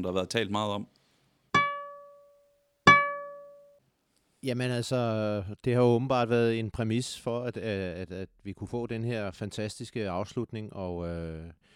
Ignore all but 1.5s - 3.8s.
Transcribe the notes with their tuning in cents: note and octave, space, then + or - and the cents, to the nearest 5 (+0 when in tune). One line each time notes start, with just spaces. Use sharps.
D5 -45
D5 -45